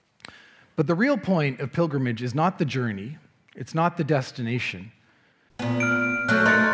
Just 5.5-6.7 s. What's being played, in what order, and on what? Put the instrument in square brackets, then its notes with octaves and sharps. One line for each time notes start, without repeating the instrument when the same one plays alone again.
[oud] A#2 B3
[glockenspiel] F6 D7
[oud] F#3 A3 [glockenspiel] F#6 G6
[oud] D#4 A#4 [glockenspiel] C6 A6 C#7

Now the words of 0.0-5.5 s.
But the real point of pilgrimage is not the journey, it's not the destination,